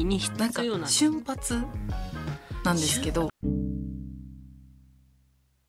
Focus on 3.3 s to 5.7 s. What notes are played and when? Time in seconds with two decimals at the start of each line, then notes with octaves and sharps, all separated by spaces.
3.43 C2 D3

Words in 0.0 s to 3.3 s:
に必要な？瞬発なんですけど。